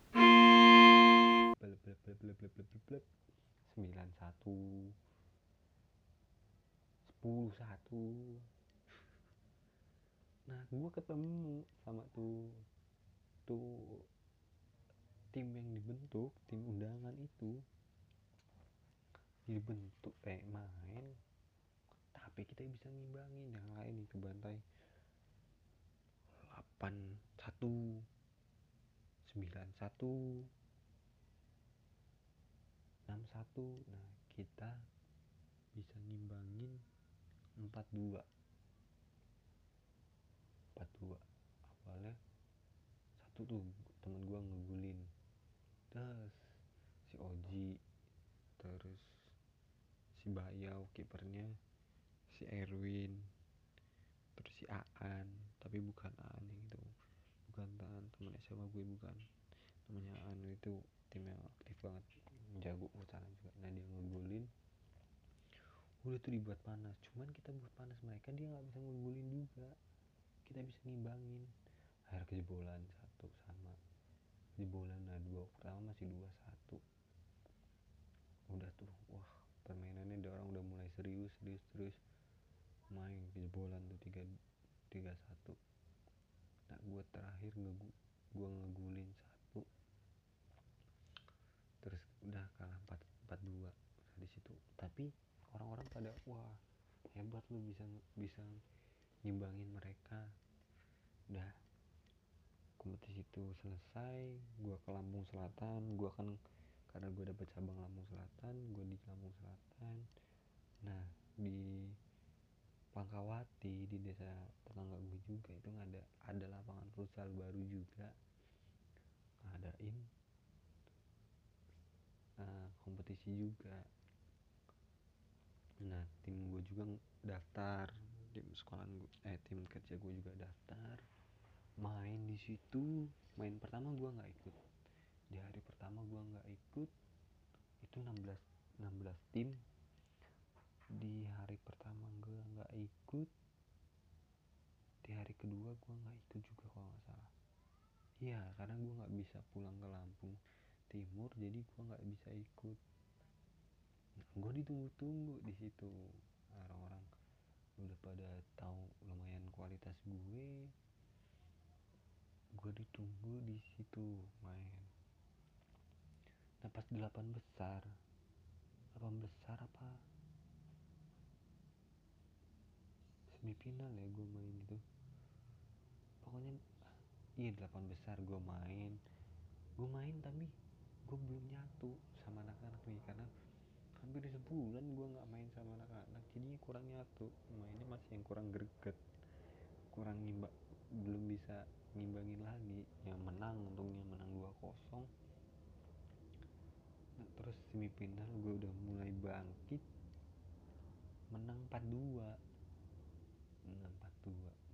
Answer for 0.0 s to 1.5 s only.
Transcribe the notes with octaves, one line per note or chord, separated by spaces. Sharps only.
A#3 F4